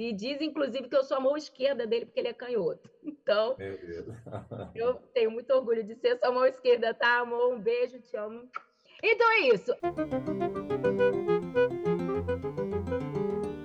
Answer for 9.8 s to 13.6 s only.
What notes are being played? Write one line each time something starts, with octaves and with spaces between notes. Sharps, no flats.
D2 F4
D4 D#4
C3 C4
G3 D#4
D2 F4
D4 G4
C3 G#4
G3 B4
C3 B4
F4
F3 G#4
C4
C3 B4
F4
F3 G#4
C4
G4
F2 G#4
C4 B4
D3 G#4
G3 B4
F2 G#4
C4 B4
D3
G#4
G3
D#2
D4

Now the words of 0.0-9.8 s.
E diz, inclusive, que eu sou a mão esquerda dele, porque ele é canhoto. Então, eu tenho muito orgulho de ser sua mão esquerda, tá, amor? Um beijo, te amo. Então é isso.